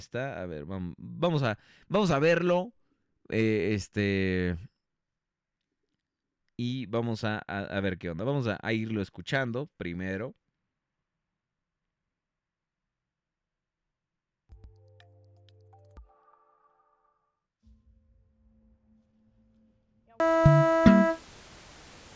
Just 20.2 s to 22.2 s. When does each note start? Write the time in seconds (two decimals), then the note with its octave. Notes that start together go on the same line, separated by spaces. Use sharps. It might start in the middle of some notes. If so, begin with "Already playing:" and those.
Already playing: E4
20.45 D3
20.86 G3 A#3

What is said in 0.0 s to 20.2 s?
está. A ver, vam- vamos a, vamos a verlo. eh, este. Y vamos a, a- a ver qué onda. Vamos a, a irlo escuchando primero. Y'all